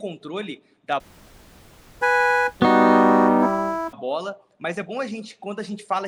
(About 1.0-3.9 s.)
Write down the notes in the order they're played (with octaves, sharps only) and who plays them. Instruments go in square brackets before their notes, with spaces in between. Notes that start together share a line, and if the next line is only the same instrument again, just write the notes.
[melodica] B4 G#5
[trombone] G3 [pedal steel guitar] B3 D#4 [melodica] F#4
[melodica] E4